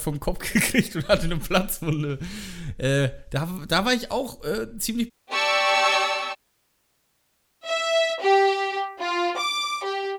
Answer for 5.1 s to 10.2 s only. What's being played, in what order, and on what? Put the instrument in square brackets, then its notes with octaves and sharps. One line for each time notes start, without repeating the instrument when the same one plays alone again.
[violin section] G4 D5 G5 A5 C#6 E6
E5
G4
F4
D6
G4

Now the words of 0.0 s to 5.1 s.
vom Kopf gekriegt und hatte eine Platzwunde. Äh, da, da war ich auch äh, ziemlich